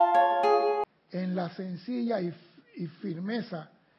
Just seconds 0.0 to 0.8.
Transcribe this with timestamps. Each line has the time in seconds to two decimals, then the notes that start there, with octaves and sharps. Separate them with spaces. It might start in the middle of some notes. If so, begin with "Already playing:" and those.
Already playing: F4 A5
0.14 C#5
0.43 G#4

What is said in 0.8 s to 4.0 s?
en la sencilla y, firmeza